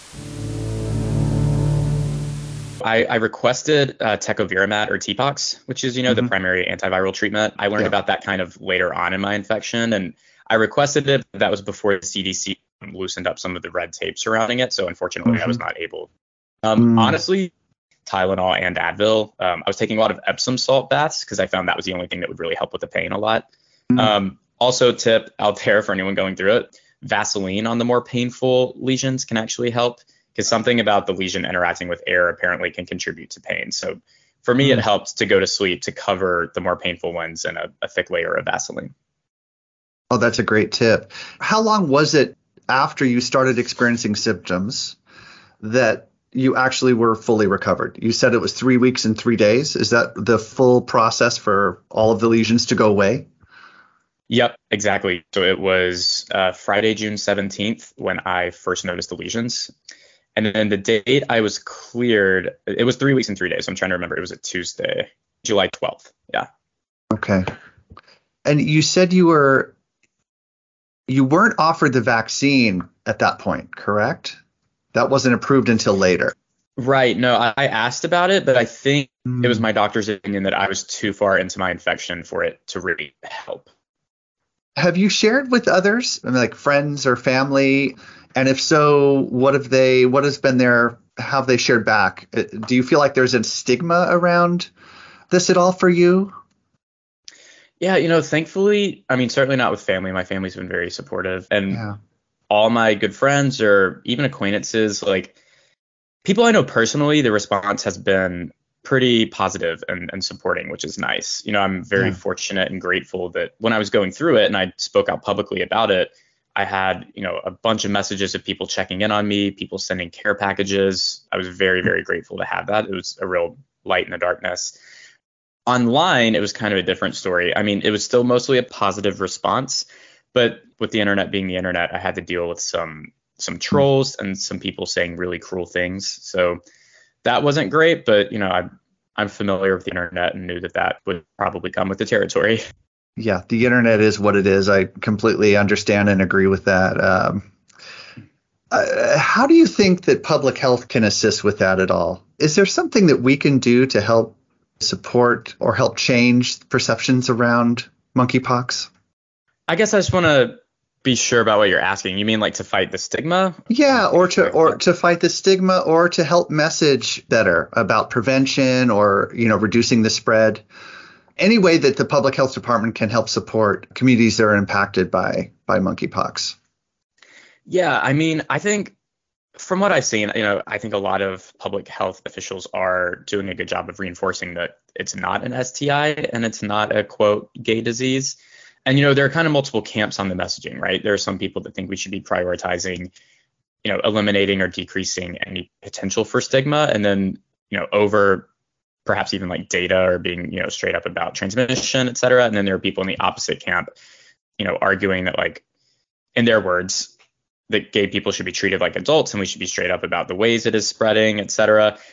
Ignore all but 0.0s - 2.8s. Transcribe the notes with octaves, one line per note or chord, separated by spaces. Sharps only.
A1 D3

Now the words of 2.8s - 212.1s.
I, I requested uh, tecovirimat or TPOXX, which is you know mm-hmm. the primary antiviral treatment. I learned yeah. about that kind of later on in my infection, and I requested it. But that was before the CDC loosened up some of the red tape surrounding it. So unfortunately, mm-hmm. I was mm-hmm. not able. Um, mm. Honestly, Tylenol and Advil. Um, I was taking a lot of Epsom salt baths because I found that was the only thing that would really help with the pain a lot. Mm. Um, also, tip out there for anyone going through it: Vaseline on the more painful lesions can actually help because something about the lesion interacting with air apparently can contribute to pain. So for me, mm. it helped to go to sleep to cover the more painful ones in a, a thick layer of Vaseline. Oh, that's a great tip. How long was it after you started experiencing symptoms that you actually were fully recovered? You said it was three weeks and three days. Is that the full process for all of the lesions to go away? Yep, exactly. So it was uh, Friday, June 17th when I first noticed the lesions. And then the date I was cleared, it was three weeks and three days. So I'm trying to remember. It was a Tuesday, July 12th. Yeah. Okay. And you said you were you weren't offered the vaccine at that point, correct? That wasn't approved until later. Right. No, I, I asked about it, but I think mm. it was my doctor's opinion that I was too far into my infection for it to really help. Have you shared with others, like friends or family? And if so, what have they? What has been their? How have they shared back? Uh, do you feel like there's a stigma around this at all for you? Yeah, you know, thankfully, I mean, certainly not with family. My family's been very supportive, and yeah. all my good friends or even acquaintances, like people I know personally, the response has been pretty positive and, and supporting, which is nice. You know, I'm very yeah. fortunate and grateful that when I was going through it and I spoke out publicly about it, I had, you know, a bunch of messages of people checking in on me, people sending care packages. I was very, very grateful to have that. It was a real light in the darkness. Online, it was kind of a different story. I mean, it was still mostly a positive response, but with the internet being the internet, I had to deal with some some trolls and some people saying really cruel things. So that wasn't great, but you know, I I'm familiar with the internet and knew that that would probably come with the territory. Yeah, the internet is what it is. I completely understand and agree with that. Um, uh, how do you think that public health can assist with that at all? Is there something that we can do to help support or help change perceptions around monkeypox? I guess I just want to be sure about what you're asking. You mean like to fight the stigma? Yeah, or to or to fight the stigma or to help message better about prevention or, you know, reducing the spread. Any way that the public health department can help support communities that are impacted by by monkeypox. Yeah, I mean, I think from what I've seen, you know, I think a lot of public health officials are doing a good job of reinforcing that it's not an STI and it's not a quote gay disease. And you know, there are kind of multiple camps on the messaging, right? There are some people that think we should be prioritizing, you know, eliminating or decreasing any potential for stigma, and then you know, over perhaps even like data or being you know straight up about transmission, et cetera. And then there are people in the opposite camp, you know, arguing that like, in their words, that gay people should be treated like adults and we should be straight up about the ways it is spreading, et cetera.